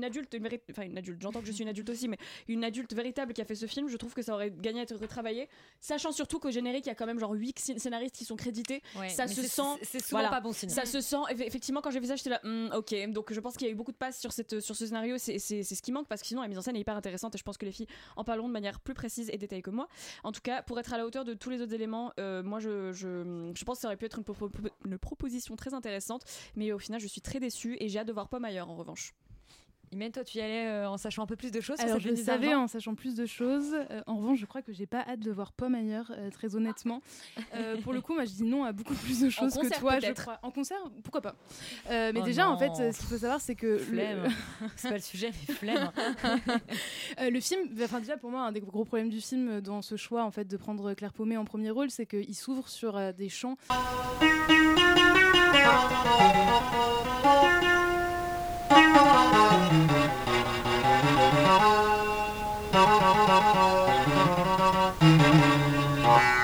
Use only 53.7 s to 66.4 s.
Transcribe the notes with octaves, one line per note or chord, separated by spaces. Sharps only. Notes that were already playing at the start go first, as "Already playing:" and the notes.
Already playing: B3
D#4
D#4
F4
F4
F#4
F4
C#4
A#3
B3
B3
A#3
F#3
F#3
A#3
B3
A#3
B3
C#4
F4
F4
C#4
D#4
C#4
C#4
B3
G#3
F3
D#3
C#3
B2
A#2
A#2
A#2
B2
C#3
B2
C#3
F#3
G#3
F#3
G#3
F#3
G#3
F#3
G#3
F#3
B2
C#3
F#3
F3
F3
F#3
F#3
F#3
D#3
C#3
D#3
C#3
A#2
B2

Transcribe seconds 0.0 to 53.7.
adulte, une enfin une adulte, j'entends que je suis une adulte aussi, mais une adulte véritable qui a fait ce film, je trouve que ça aurait gagné à être retravaillé. Sachant surtout qu'au générique, il y a quand même genre 8 scénaristes qui sont crédités. Ouais, ça se sent. c'est- souvent pas bon signe. Ça se sent. eff- Effectivement, quand j'ai vu ça, j'étais là, Hmm, ok. Donc je pense qu'il y a eu beaucoup de passes sur, cette, sur ce scénario. C'est ce qui manque parce que sinon, la mise en scène est hyper intéressante et je pense que les filles en parleront de manière plus précise et détaillée que moi. En tout cas, pour être à la hauteur de tous les autres éléments, euh, moi je, pense que ça aurait pu être une proposition très intéressante, mais au final, je suis très déçue et j'ai hâte de voir Pomme ailleurs en revanche. Imen, toi, tu y allais euh, en sachant un peu plus de choses Alors je savais en sachant plus de choses. Euh, en revanche, je crois que j'ai pas hâte de voir Pomme ailleurs, euh, très honnêtement. Pour le coup, moi je dis non à beaucoup plus de choses que toi, je crois. En concert, pourquoi pas Euh, Mais Oh déjà, en fait, ce qu'il faut savoir, c'est que le- Flemme. c'est pas le sujet, mais flemme. Le film, enfin déjà pour moi, un des gros problèmes du film dans ce choix en fait de prendre Claire Paumé en premier rôle, c'est qu'il s'ouvre sur des champs